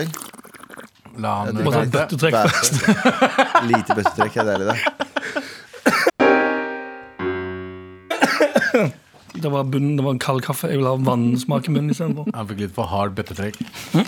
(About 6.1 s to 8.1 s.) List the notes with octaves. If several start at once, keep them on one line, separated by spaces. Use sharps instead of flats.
C4 D#4 G4 A#4 C#5 G#5
F#2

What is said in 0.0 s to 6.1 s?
dag? La han Bare greit. bøttetrekk først. Lite bøttetrekk. er deilig, det.